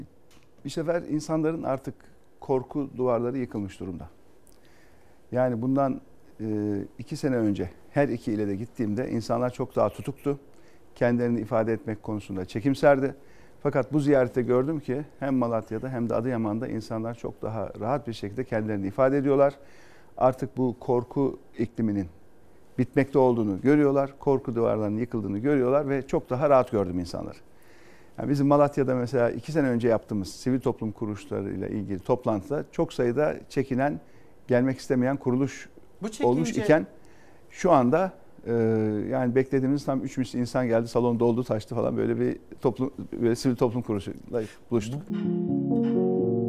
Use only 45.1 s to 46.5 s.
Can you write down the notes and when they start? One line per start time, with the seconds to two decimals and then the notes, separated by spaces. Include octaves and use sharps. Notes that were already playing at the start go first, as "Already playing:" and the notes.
Already playing: F3 G#3
45.24 F3
45.48 C#3
45.71 A#3
45.94 F#3
46.19 A#2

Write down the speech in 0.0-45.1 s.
Bir sefer insanların artık korku duvarları yıkılmış durumda. Yani bundan e, iki sene önce her iki ile de gittiğimde insanlar çok daha tutuktu. Kendilerini ifade etmek konusunda çekimserdi. Fakat bu ziyarette gördüm ki hem Malatya'da hem de Adıyaman'da insanlar çok daha rahat bir şekilde kendilerini ifade ediyorlar. Artık bu korku ikliminin bitmekte olduğunu görüyorlar. Korku duvarlarının yıkıldığını görüyorlar ve çok daha rahat gördüm insanları. Yani bizim Malatya'da mesela iki sene önce yaptığımız sivil toplum kuruluşlarıyla ilgili toplantıda çok sayıda çekinen, gelmek istemeyen kuruluş Bu çekince- olmuş iken şu anda e, yani beklediğimiz tam üç misli insan geldi, salon doldu taştı falan böyle bir toplum böyle sivil toplum kuruluşuyla buluştuk.